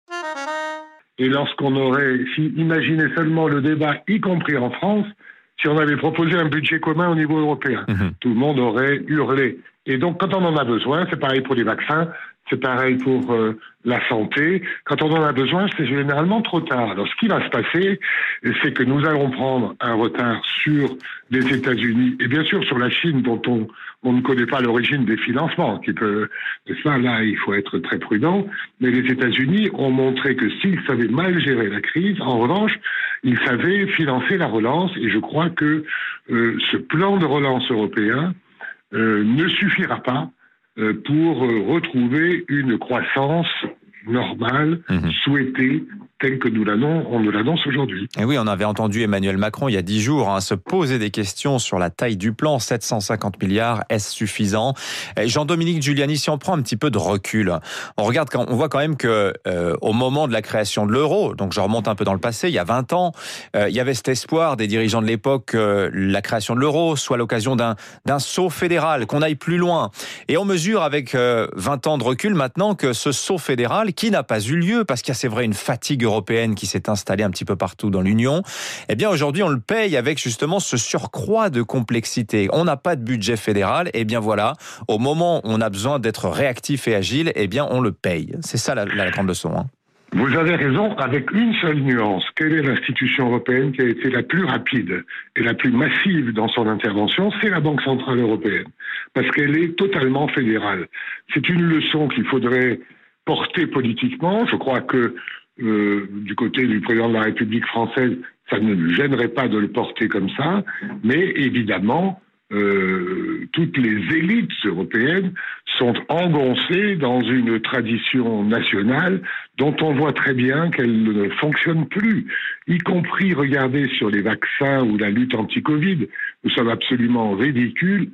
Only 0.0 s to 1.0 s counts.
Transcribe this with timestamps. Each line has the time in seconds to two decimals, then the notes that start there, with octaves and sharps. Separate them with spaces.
0.10 F4
0.22 D#4
0.35 C#4
0.47 D#4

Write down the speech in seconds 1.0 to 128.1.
Et lorsqu'on aurait, si, imaginez seulement le débat, y compris en France, si on avait proposé un budget commun au niveau européen, mhm. tout le monde aurait hurlé. Et donc, quand on en a besoin, c'est pareil pour les vaccins, c'est pareil pour euh, la santé. Quand on en a besoin, c'est généralement trop tard. Alors, ce qui va se passer, c'est que nous allons prendre un retard sur les États-Unis et bien sûr sur la Chine, dont on, on ne connaît pas l'origine des financements. Qui peut, ça, là, il faut être très prudent. Mais les États-Unis ont montré que s'ils savaient mal gérer la crise, en revanche, ils savaient financer la relance. Et je crois que euh, ce plan de relance européen euh, ne suffira pas pour euh, retrouver une croissance normale, mhm. souhaitée, telle que nous l'annonce aujourd'hui. Et oui, on avait entendu Emmanuel Macron il y a dix jours hein, se poser des questions sur la taille du plan, 750 milliards, est-ce suffisant? Jean-Dominique Giuliani, si on prend un petit peu de recul, on regarde, on voit quand même que euh, au moment de la création de l'euro, donc je remonte un peu dans le passé, il y a 20 ans, euh, il y avait cet espoir des dirigeants de l'époque que la création de l'euro soit l'occasion d'un d'un saut fédéral, qu'on aille plus loin. Et on mesure avec 20 euh, ans de recul maintenant que ce saut fédéral, qui n'a pas eu lieu, parce qu'il y a c'est vrai une fatigue européenne qui s'est installée un petit peu partout dans l'Union, eh bien aujourd'hui on le paye avec justement ce surcroît de complexité. On n'a pas de budget fédéral, eh bien voilà, au moment où on a besoin d'être réactif et agile, eh bien on le paye. C'est ça la, grande leçon. Hein. Vous avez raison, avec une seule nuance. Quelle est l'institution européenne qui a été la plus rapide et la plus massive dans son intervention? C'est la Banque Centrale Européenne, parce qu'elle est totalement fédérale. C'est une leçon qu'il faudrait porter politiquement. Je crois que euh, du côté du président de la République française, ça ne lui gênerait pas de le porter comme ça, mais évidemment, euh, toutes les élites européennes sont engoncées dans une tradition nationale dont on voit très bien qu'elle ne fonctionne plus, y compris, regardez, sur les vaccins ou la lutte anti-Covid. Nous sommes absolument ridicules